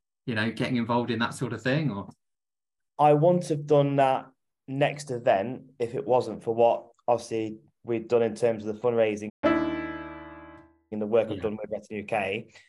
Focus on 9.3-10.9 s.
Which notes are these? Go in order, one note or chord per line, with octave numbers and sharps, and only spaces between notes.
D#2 D4 E4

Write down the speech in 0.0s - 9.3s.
you know getting involved in that sort of thing? Or I wouldn't have done that next event if it wasn't for what obviously we'd done in terms of the fundraising